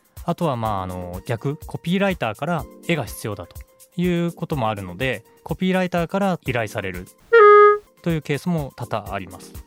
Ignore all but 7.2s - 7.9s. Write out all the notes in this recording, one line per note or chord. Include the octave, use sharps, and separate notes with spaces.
A#4
G#4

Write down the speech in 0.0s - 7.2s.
あとはまああの逆コピーライターから絵が必要だと。いうこともあるのでコピーライターから依頼される